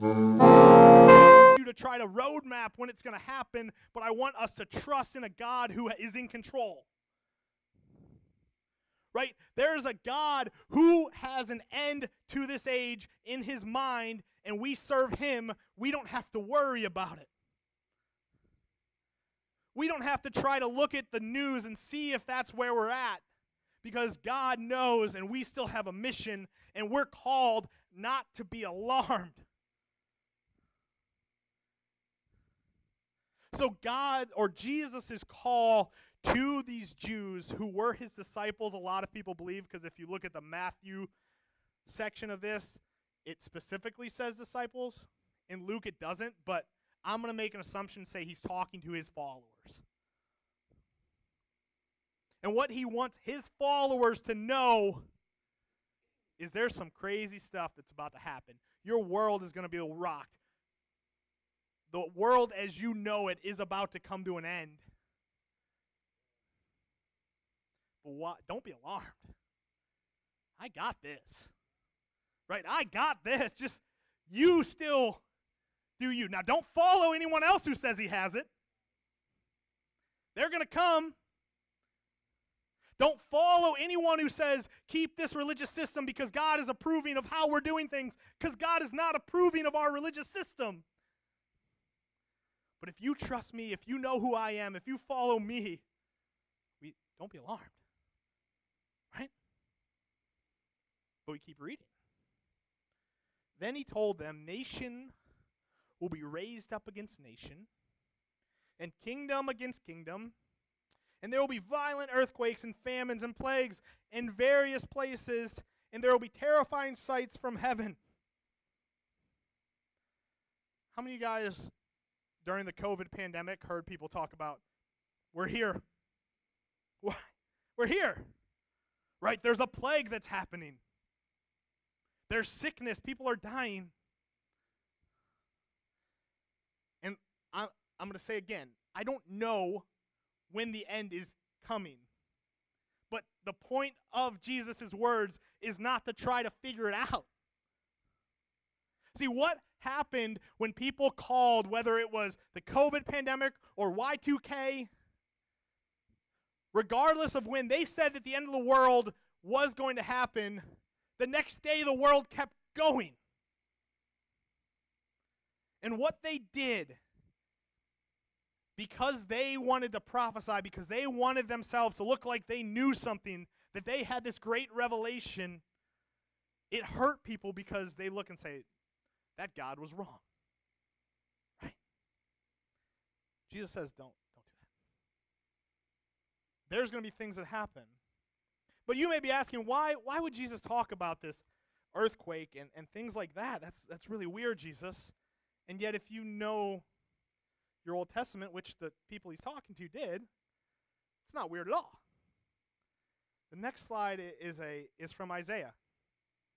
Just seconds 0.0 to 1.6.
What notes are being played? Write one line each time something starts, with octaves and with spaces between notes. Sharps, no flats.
A2
C#3 F3 A#3 C4
C5